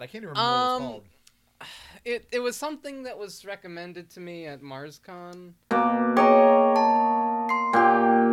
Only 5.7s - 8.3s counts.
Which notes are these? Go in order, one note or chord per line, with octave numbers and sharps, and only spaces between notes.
B2 A#3 D6
G#4 C#5 D#5 G5 A#5 D6
A5
C6 C7
A#2 G4 G5 G6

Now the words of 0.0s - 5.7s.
I can't even remember what Um, it's called. It it was something that was recommended to me at MarsCon.